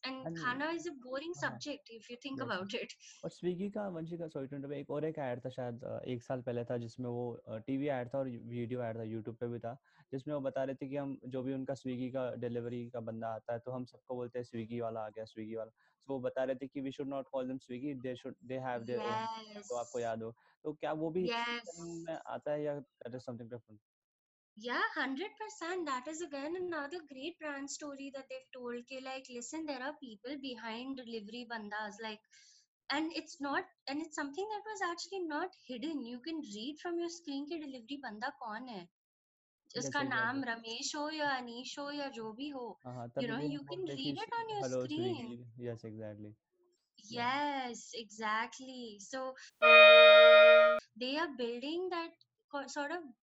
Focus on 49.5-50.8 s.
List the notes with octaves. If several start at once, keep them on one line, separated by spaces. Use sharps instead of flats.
A#3 A#4 D#5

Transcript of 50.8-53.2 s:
they are building that co- sort of